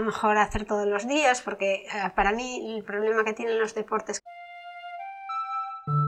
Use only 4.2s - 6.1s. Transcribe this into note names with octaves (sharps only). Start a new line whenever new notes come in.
F5
G5
E6
D3 E6